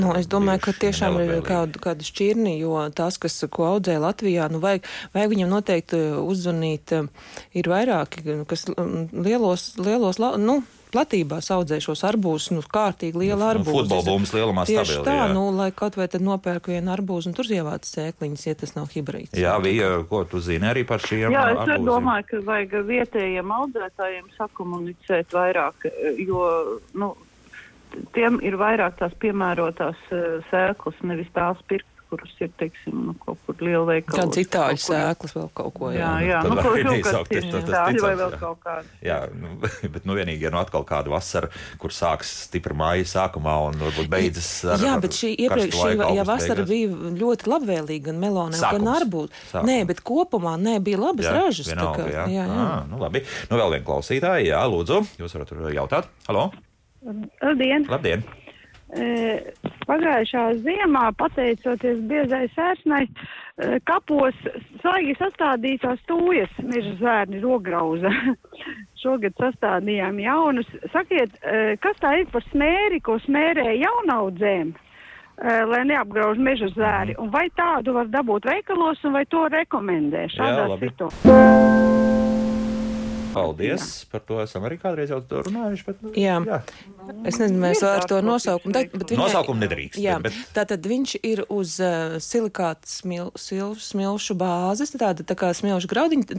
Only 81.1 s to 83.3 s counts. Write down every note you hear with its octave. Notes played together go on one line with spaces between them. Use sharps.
A3 C4 F4 C5